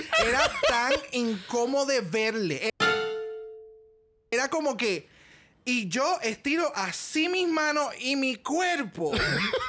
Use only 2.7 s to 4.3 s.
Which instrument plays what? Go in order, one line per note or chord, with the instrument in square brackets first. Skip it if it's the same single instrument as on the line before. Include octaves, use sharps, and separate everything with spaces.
[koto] A4 F5 F#5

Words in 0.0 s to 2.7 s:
Era tan incómodo de verle.